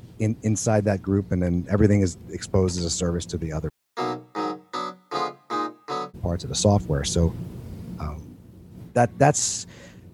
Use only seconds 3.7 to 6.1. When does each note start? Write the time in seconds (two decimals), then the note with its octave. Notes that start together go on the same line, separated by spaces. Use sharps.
3.97 B1 B2 F#3 A#3
4.35 G#2 D#3 F#3
4.74 F#3 B3 D4
5.12 D3 F3 G#3 B3 F4
5.50 A#2 G#3 D#4
5.88 D3 F#3 B3